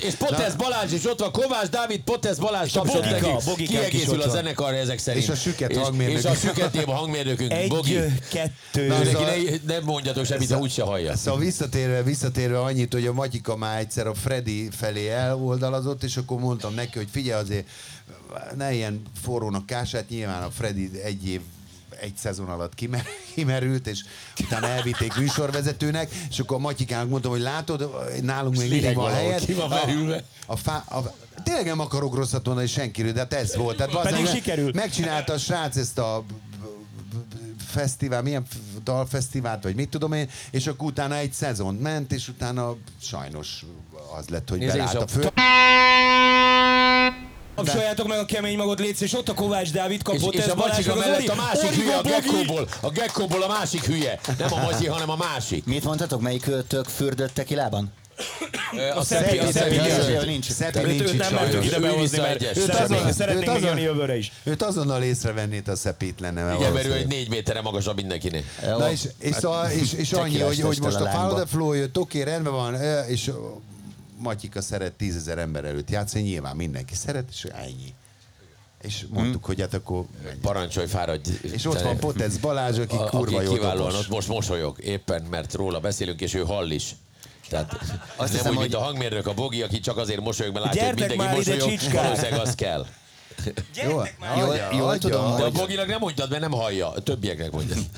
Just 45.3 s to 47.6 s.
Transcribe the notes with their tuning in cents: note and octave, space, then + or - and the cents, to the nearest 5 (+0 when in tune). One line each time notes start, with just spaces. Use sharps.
B3 +45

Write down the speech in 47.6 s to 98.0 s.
Tapsoljátok meg a kemény magot, létsz, és ott a Kovács Dávid És, kapott, és ez a az mellett a másik hülye, a! Gekkóból. A Gekkóból a másik hülye. Nem a Matyi, hanem a másik. Mit mondhatok, melyik tök fürdött tequilában? A Szepi, Szepi, a Szepi, nincs. Szepi Őt, nincs őt nem sajnos. ide behozni, mert. Őt szeretnénk, még azon- jönni jövőre is. Őt azonnal észrevennéd a szepít lenne. Igen, mert ő egy négy méterre magasabb mindenkinél. Na és, és, szóval, és, és annyi, hogy, hogy most a Follow the Flow jött, oké, rendben van, és Matyika szeret tízezer ember előtt játszani, nyilván mindenki szeret, és ennyi. És mondtuk, hogy hát akkor... Parancsolj, fáradj. És ott van Potec Balázs, aki A- kurva aki jó kiválóan ott most mosolyog, éppen, mert róla beszélünk, és ő hall is. Tehát Azt nem hiszem, úgy, hogy- mint a hangmérnök, a Bogi, aki csak azért mosolyog, mert látja, hogy mindenki már mosolyog, valószínűleg az kell. Jól, Jól, jól tudom, De a hogy Boginak nem mondtad, mert nem hallja, a többieknek mondja.